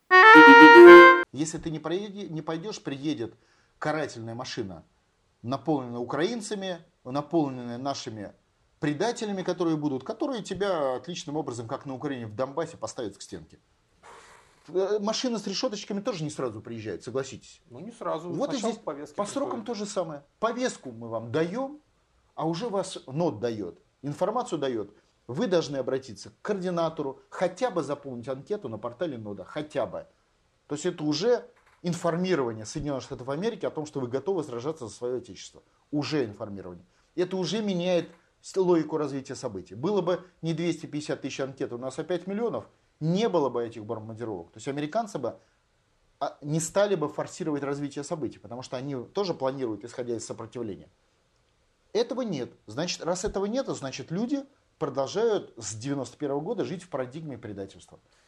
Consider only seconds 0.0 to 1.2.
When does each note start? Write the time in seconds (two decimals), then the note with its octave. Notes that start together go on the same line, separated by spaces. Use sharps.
0.12 F#4
0.23 A4
0.34 D#4 A#4
0.47 C#4
0.60 D#4
0.74 F4
0.87 C5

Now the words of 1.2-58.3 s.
Если ты не, проеди- не пойдешь, приедет карательная машина, наполненная украинцами, наполненная нашими предателями, которые будут, которые тебя отличным образом, как на Украине в Донбассе, поставят к стенке. Э, Машина с решеточками тоже не сразу приезжает, согласитесь. Ну не сразу. Вот и Сначала здесь повестки по срокам приходят. то же самое. Повестку мы вам даем, а уже вас нот дает, информацию дает. Вы должны обратиться к координатору, хотя бы заполнить анкету на портале нода, хотя бы. То есть это уже информирование Соединенных Штатов Америки о том, что вы готовы сражаться за свое отечество. Уже информирование. Это уже меняет логику развития событий. Было бы не 250 тысяч анкет, у нас 5 миллионов, не было бы этих бомбардировок. То есть американцы бы а, не стали бы форсировать развитие событий, потому что они тоже планируют, исходя из сопротивления. Этого нет. Значит, раз этого нет, значит люди продолжают с 91 года жить в парадигме предательства.